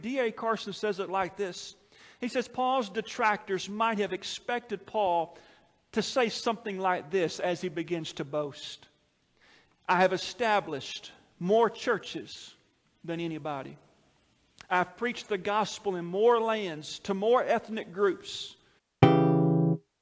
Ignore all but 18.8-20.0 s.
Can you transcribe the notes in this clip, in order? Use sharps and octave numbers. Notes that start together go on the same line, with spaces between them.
C#3 E3 G4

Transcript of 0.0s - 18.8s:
D.A. Carson says it like this He says, Paul's detractors might have expected Paul to say something like this as he begins to boast I have established more churches than anybody. I've preached the gospel in more lands to more ethnic groups.